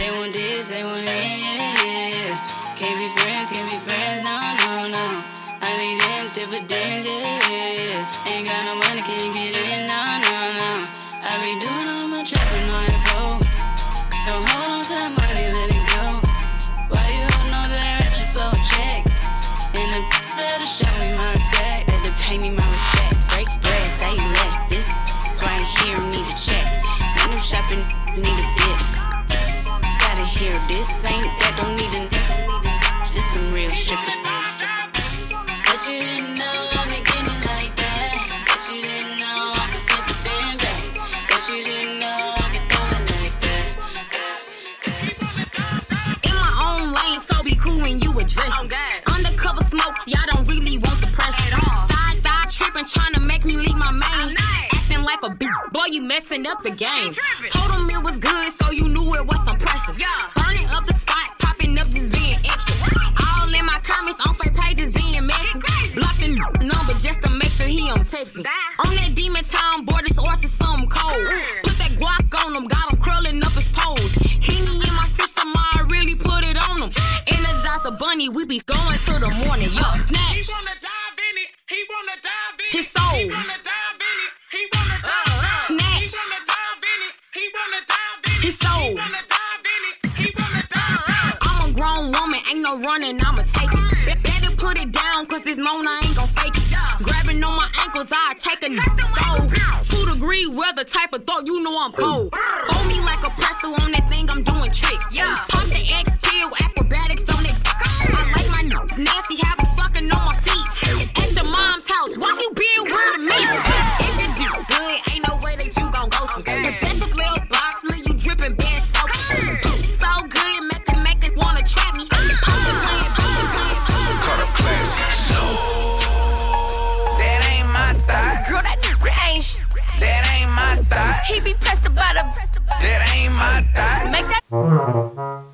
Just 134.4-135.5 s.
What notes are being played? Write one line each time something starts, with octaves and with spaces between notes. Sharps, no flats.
A#2
E3
D#3
C#3
B2
A#2
C#3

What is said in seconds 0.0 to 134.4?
They want dibs, they want in, yeah, yeah, yeah. Can't be friends, can't be friends, no, no, no. I need them dividends, yeah, yeah, yeah. Ain't got no money, can't get in, no, no, no. I be doing all my trapping on that pole. Don't hold on to that money, let it go. Why you holding on to that rich spell check? And the better show me my respect, better pay me my respect. Break bread, say less, this that's why I hear need a check. When I'm shopping, need a dip. Gotta hear this, ain't that, don't need a just some real strippers. But you didn't know I'm beginning like that. But you didn't know I could flip the band back. But you didn't know I could throw it like that. In my own lane, so be cool when you address it. Undercover smoke, y'all don't really want the pressure. Side side tripping, trying to make me leave my main. Like a bitch, boy, you messing up the game. Told him it was good, so you knew it was some pressure. Yeah. Burning up the spot, popping up, just being extra. All in my comments on fake pages, being messy. Blocking number just to make sure he don't text me. On that demon time, boy, take a soul. Two degree weather type of thought, you know I'm cold. Fold me like a